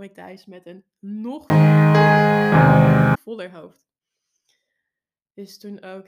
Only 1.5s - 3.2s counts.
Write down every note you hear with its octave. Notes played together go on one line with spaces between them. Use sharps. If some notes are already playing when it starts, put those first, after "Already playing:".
Already playing: G#2 D#3 G#3
G#4
E2 C3 D#3 G#3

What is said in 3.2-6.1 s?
voller hoofd. Dus toen ook